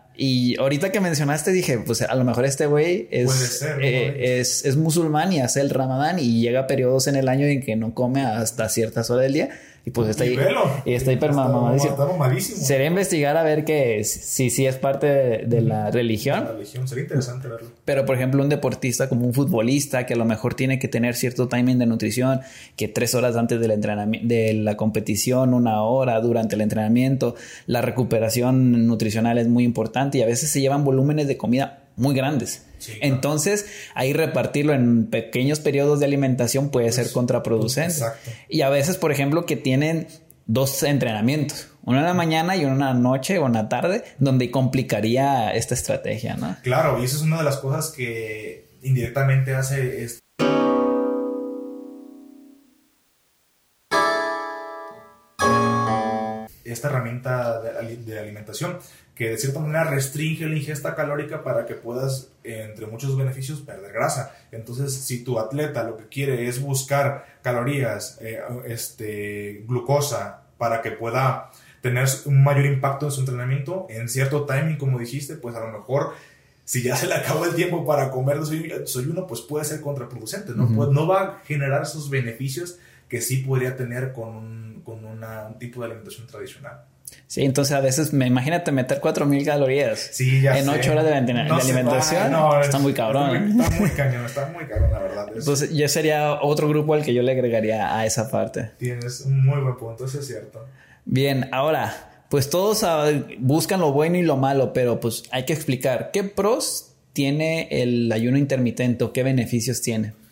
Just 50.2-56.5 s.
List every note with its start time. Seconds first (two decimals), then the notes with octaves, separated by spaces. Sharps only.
50.39 B3 C#4 D#4 G4
53.92 D4 E4 G#4 A4
55.39 A#1 C#4 G#5 D#6
55.87 A2